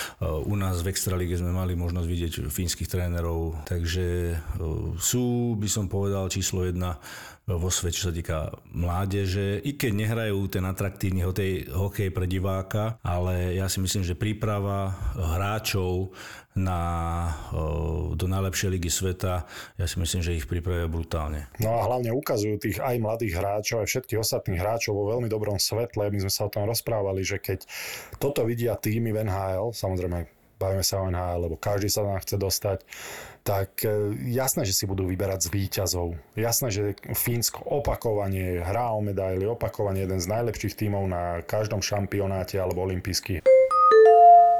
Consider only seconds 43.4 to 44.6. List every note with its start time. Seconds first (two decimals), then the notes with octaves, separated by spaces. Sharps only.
43.46 C5
43.71 D#6
43.91 A4
44.06 F5